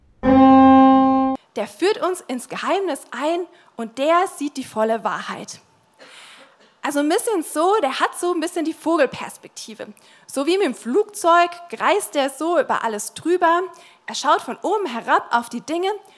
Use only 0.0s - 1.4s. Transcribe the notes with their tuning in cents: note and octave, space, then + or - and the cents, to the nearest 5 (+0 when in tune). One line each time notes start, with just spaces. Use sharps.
C4 +25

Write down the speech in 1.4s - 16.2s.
der führt uns ins Geheimnis ein und der sieht die volle Wahrheit. Also ein bisschen so, der hat so ein bisschen die Vogelperspektive. So wie mit dem Flugzeug kreist er so über alles drüber. Er schaut von oben herab auf die Dinge